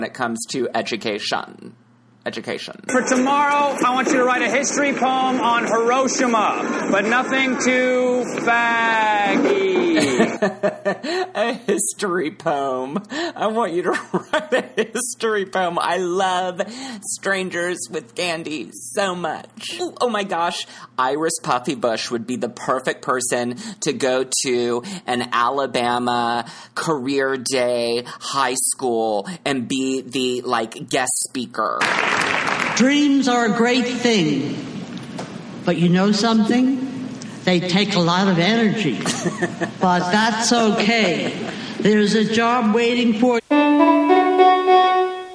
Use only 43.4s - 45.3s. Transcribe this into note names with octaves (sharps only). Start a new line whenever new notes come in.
D4
E4
F#4
F#4
F#4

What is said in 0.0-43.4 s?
it comes to education. Education. For tomorrow, I want you to write a history poem on Hiroshima, but nothing too faggy. a history poem. I want you to write a history poem. I love strangers with candy so much. Ooh, oh my gosh. Iris Puffybush would be the perfect person to go to an Alabama career day high school and be the like guest speaker. Dreams are a great thing, but you know something? They take a lot of energy. but that's okay. There's a job waiting for